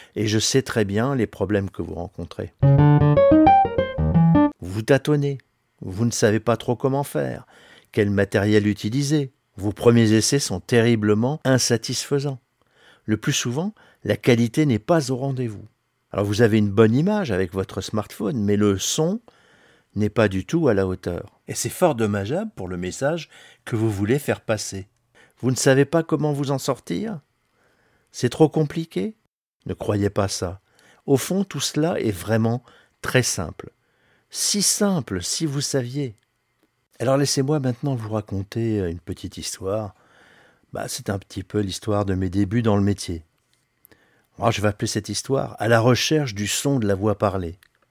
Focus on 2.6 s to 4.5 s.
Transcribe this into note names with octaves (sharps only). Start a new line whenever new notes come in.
C#3
D3
D3
C#5
D#4
G5
A#4
C5
D#2
E3
D4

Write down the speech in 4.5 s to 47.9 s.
Vous tâtonnez, vous ne savez pas trop comment faire, quel matériel utiliser. Vos premiers essais sont terriblement insatisfaisants. Le plus souvent, la qualité n'est pas au rendez-vous. Alors vous avez une bonne image avec votre smartphone, mais le son n'est pas du tout à la hauteur. Et c'est fort dommageable pour le message que vous voulez faire passer. Vous ne savez pas comment vous en sortir? C'est trop compliqué? Ne croyez pas ça. Au fond, tout cela est vraiment très simple. Si simple, si vous saviez. Alors laissez-moi maintenant vous raconter une petite histoire. Bah, c'est un petit peu l'histoire de mes débuts dans le métier. Moi, je vais appeler cette histoire à la recherche du son de la voix parlée.